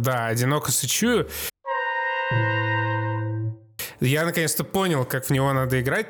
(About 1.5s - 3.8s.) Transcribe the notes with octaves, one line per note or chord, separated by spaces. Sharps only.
B4 C5 A#5
A2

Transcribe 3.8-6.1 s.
Я наконец-то понял, как в него надо играть.